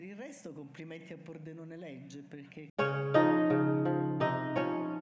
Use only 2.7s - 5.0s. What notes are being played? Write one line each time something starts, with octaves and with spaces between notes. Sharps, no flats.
C#3 C#4 C#5
F3 D#4 D#5
C#3
F3
C3 D#4 D#5
F3 C#4 C#5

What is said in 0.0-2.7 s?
il resto complimenti a Pordenone Legge perché